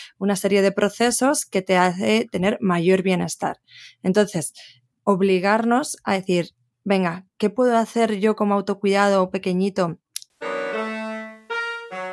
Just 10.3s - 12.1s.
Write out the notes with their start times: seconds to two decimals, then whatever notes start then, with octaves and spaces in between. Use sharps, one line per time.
10.42 E3 F#3 B3 C#4 D4 A#4
10.73 A3
11.51 A#4
11.91 F#3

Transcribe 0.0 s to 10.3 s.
una serie de procesos que te hace tener mayor bienestar. Entonces, obligarnos a decir, venga, ¿qué puedo hacer yo como autocuidado pequeñito?